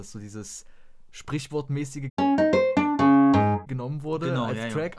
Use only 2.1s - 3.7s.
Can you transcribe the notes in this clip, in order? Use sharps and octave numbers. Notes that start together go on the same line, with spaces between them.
C#4
D#4
C5
D4
C#3
G#2